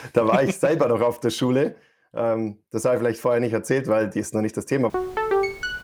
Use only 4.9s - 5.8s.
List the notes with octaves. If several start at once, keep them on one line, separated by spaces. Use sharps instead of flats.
F#4
A4
G4
C#7
F#6